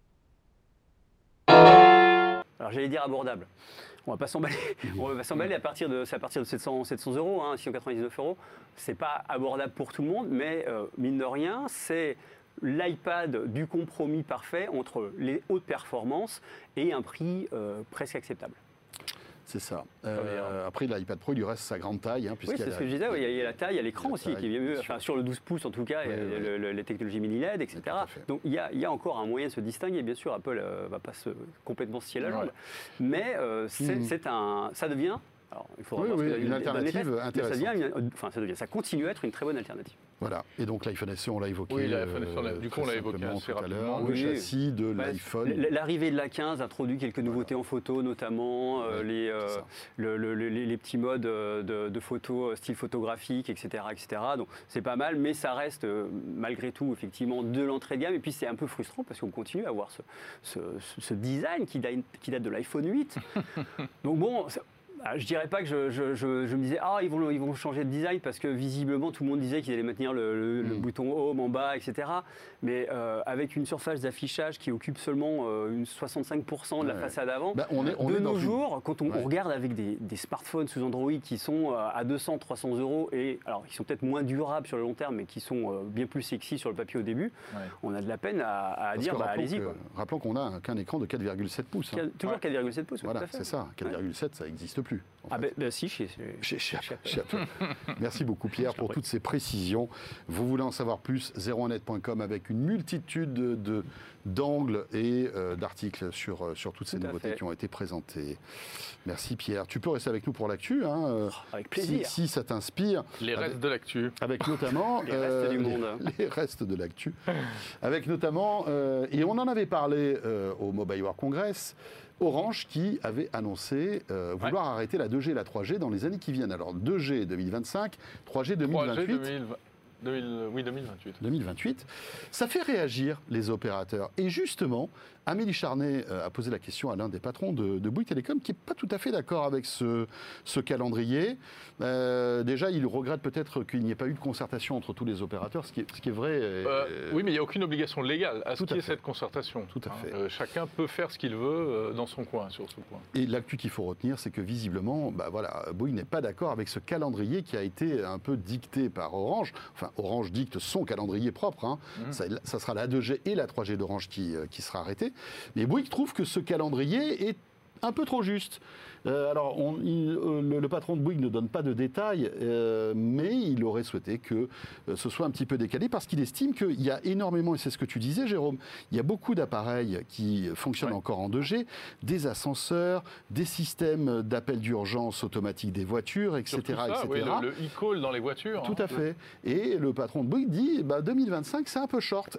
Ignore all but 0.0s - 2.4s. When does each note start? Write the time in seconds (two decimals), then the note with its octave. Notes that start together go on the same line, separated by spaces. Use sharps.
1.48 D3 E3 D#4 F4
1.65 F#3 F#4 A4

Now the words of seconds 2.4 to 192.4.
alors j'allais dire abordable. On va pas s'emballer. On va s'emballer à partir de, c'est à partir de 700, 700 euros, hein, 699 euros. C'est pas abordable pour tout le monde, mais euh, mine de rien, c'est l'iPad du compromis parfait entre les hautes performances et un prix euh, presque acceptable. C'est ça. Euh, après, l'iPad Pro, il lui reste sa grande taille. Hein, oui, c'est ce que je disais. il, y a, la taille, il y a l'écran aussi, qui est mieux. Enfin, sur le 12 pouces, en tout cas, a les technologies mini LED, etc. Donc, il y, a, il y, a, encore un moyen de se distinguer. Bien sûr, Apple ne va pas se, complètement scier la jambe. Mais c'est un, ça devient alors, il faudra oui, oui, une alternative intéressante. Ça, devient, enfin, ça, devient, ça continue à être une très bonne alternative. Voilà. Et donc l'iPhone SE, on l'a évoqué. Oui, l'iPhone SE, du coup, on l'a évoqué assez tout à l'heure. Le châssis de bah, l'iPhone. L'arrivée de la 15 introduit quelques nouveautés en photo, notamment euh, les, euh, le, les, petits modes euh, de, de photo, style photographique, etc. etc. Donc c'est pas mal, mais ça reste malgré tout, effectivement, de l'entrée de gamme. Et puis c'est un peu frustrant parce qu'on continue à avoir ce, ce, ce design qui date, qui date de l'iPhone 8. donc bon, je dirais pas que je, me disais ah ils vont ils vont changer de design parce que visiblement tout le monde disait qu'ils allaient maintenir le, hmm. bouton home en bas etc. Mais euh, avec une surface d'affichage qui occupe seulement euh, une 65% de la façade avant. Bah, on est, de nos jours, quand on, regarde avec des, smartphones sous Android qui sont euh, à 200 300 euros et alors qui sont peut-être moins durables sur le long terme mais qui sont bien plus sexy sur le papier au début, on a de la peine à, dire bah, allez-y. Rappelons qu'on a qu'un écran de 4,7 pouces. Hein. Toujours 4,7 pouces. Voilà c'est ça. 4,7 ça n'existe plus. Ah ben, ben, si, chez, Merci beaucoup Pierre pour toutes ces précisions. Vous voulez en savoir plus 01net.com avec une multitude de d'angles et euh, d'articles sur, euh, sur toutes ces nouveautés qui ont été présentées. Merci Pierre. Tu peux rester avec nous pour l'actu. Hein, euh, avec plaisir. Si, ça t'inspire. Les restes de l'actu. Avec notamment... les restes du monde. Les, restes de l'actu. avec notamment, et on en avait parlé au Mobile World Congress, Orange qui avait annoncé euh, vouloir arrêter la 2G et la 3G dans les années qui viennent. Alors 2G 2025, 3G 2028. 3G oui, 2028. 2028. Ça fait réagir les opérateurs. Et justement, Amélie Charnet euh, a posé la question à l'un des patrons de, de Bouygues Télécom qui n'est pas tout à fait d'accord avec ce, ce calendrier. Euh, déjà, il regrette peut-être qu'il n'y ait pas eu de concertation entre tous les opérateurs, ce qui est, ce qui est vrai. Euh, oui, mais il n'y a aucune obligation légale à ce qu'il y ait cette concertation. Tout à hein. fait. chacun peut faire ce qu'il veut dans son coin, sur ce point. Et l'actu qu'il faut retenir, c'est que visiblement, bah voilà, Bouygues n'est pas d'accord avec ce calendrier qui a été un peu dicté par Orange. Enfin, Orange dicte son calendrier propre. Hein. Mmh. Ça, ça, sera la 2G et la 3G d'Orange qui, qui sera arrêtée. Mais Bouygues trouve que ce calendrier est un peu trop juste. Euh, alors, euh, le, patron de Bouygues ne donne pas de détails, euh, mais il aurait souhaité que ce soit un petit peu décalé parce qu'il estime qu'il y a énormément, et c'est ce que tu disais, Jérôme, il y a beaucoup d'appareils qui fonctionnent encore en 2G, des ascenseurs, des systèmes d'appel d'urgence automatique des voitures, etc. le, e-call dans les voitures. Tout hein. à fait. Et le patron de Bouygues dit bah, 2025, c'est un peu short.